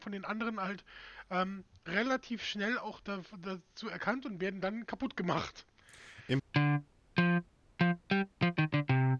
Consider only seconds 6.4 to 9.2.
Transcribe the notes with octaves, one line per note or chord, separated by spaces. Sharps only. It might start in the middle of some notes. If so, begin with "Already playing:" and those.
D3
F3
F3
G3
F3
D#3
D3
C3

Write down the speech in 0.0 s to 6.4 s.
von den anderen halt ähm, relativ schnell auch da, dazu erkannt und werden dann kaputt gemacht. Im